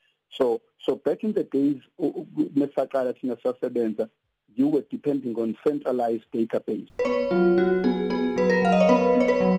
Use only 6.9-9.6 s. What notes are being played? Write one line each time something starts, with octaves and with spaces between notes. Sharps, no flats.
B4
B3 C#5
F#3 F4
F#3 F#4
B3 G#4
B3 G#4
F#3 B4
A#4
F#3 F5
D#5
C#5
B3 B4
B3
C#5
B4
F#3